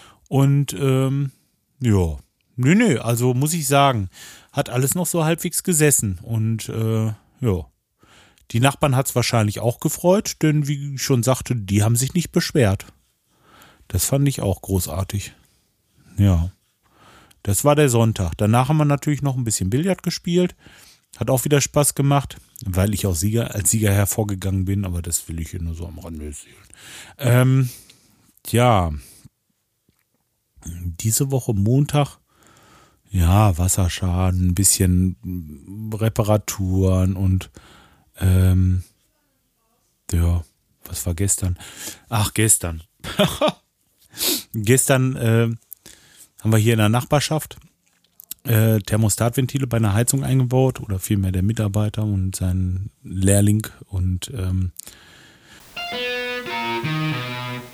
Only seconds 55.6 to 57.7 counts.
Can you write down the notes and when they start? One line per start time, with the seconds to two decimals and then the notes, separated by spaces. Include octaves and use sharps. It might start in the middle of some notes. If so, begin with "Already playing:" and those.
55.77 F5
55.93 B3
56.46 F4 A#5
56.84 D#3
57.13 B2